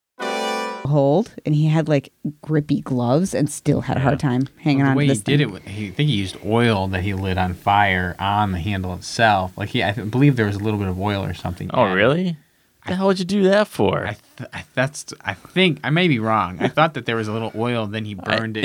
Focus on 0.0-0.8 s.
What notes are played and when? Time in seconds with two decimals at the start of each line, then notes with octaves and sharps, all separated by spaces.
0.20 G3 A3 C4 F#4 B4 D5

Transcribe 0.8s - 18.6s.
hold, and he had like grippy gloves and still had a hard time hanging Well, on the way to he this did it, he, I think he used oil that he lit on fire on the handle itself. Like he, I th- believe there was a little bit of oil or something. Oh, added. really? the hell would you do that for? I th- I, that's I think I may be wrong. I thought that there was a little oil, then he I- burned it.